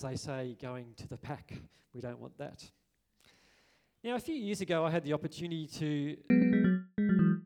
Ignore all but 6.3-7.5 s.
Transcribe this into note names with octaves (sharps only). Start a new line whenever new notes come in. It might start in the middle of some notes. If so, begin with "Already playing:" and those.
Already playing: F#3 G#3 B3
B3
G#3
F#3
G#3
F#3
E3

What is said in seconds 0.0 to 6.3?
they say, going to the pack. We don't want that. Now, a few years ago, I had the opportunity to